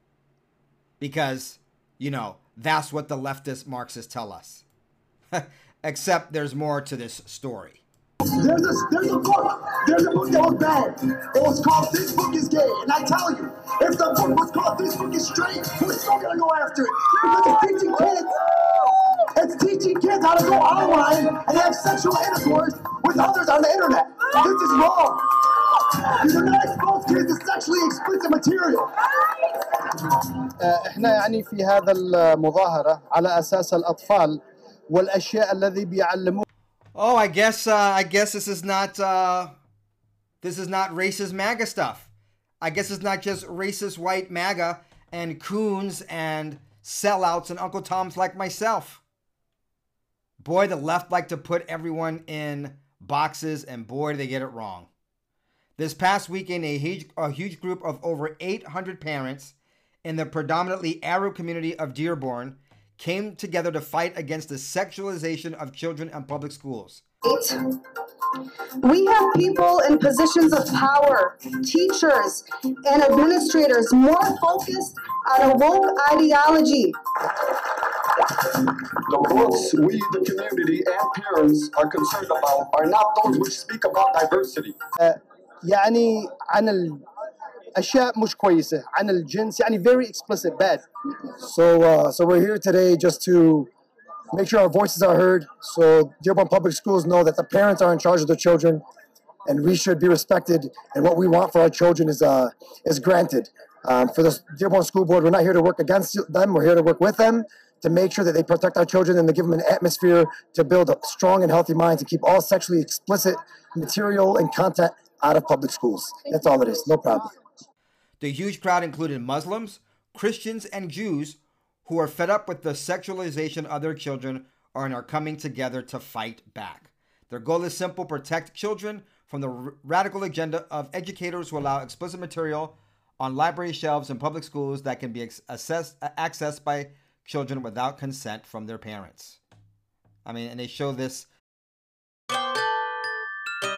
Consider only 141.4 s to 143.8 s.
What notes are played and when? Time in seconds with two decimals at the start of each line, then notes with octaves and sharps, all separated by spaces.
142.29 B3 C5 G5 D6 G7
142.55 A4 B4 G6 A6
143.04 A6
143.46 F6 E7
143.62 G3 D#5 D#7 G7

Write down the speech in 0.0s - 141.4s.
Because, you know, that's what the leftist Marxists tell us. Except there's more to this story. There's a, there's a book. There's a book that was banned. It was called This Book is Gay. And I tell you, if the book was called This Book is Straight, we're still going to go after it. Because it's teaching kids. It's teaching kids how to go online and have sexual intercourse with others on the internet. This is wrong. You do not expose kids to sexually explicit material. احنا يعني في هذا المظاهرة على أساس الأطفال والأشياء الذي بيعلموه Oh, I guess uh, I guess this is not uh, this is not racist MAGA stuff. I guess it's not just racist white MAGA and coons and sellouts and Uncle Toms like myself. Boy, the left like to put everyone in boxes, and boy, do they get it wrong. This past weekend, a huge, a huge group of over 800 parents in the predominantly Arab community of Dearborn came together to fight against the sexualization of children in public schools. We have people in positions of power, teachers and administrators more focused on a woke ideology. The books we, the community, and parents are concerned about are not those which speak about diversity. يعني عن الأشياء مش كويسة عن الجنس يعني very explicit bad So, uh, so we're here today just to make sure our voices are heard. So Dearborn Public Schools know that the parents are in charge of their children, and we should be respected. And what we want for our children is uh, is granted. Um, for the Dearborn School Board, we're not here to work against them. We're here to work with them to make sure that they protect our children and to give them an atmosphere to build a strong and healthy mind to keep all sexually explicit material and content out of public schools. That's all it is. No problem. The huge crowd included Muslims, Christians, and Jews who are fed up with the sexualization of their children and are coming together to fight back. Their goal is simple protect children from the r- radical agenda of educators who allow explicit material on library shelves in public schools that can be ex- assessed, accessed by children without consent from their parents. I mean, and they show this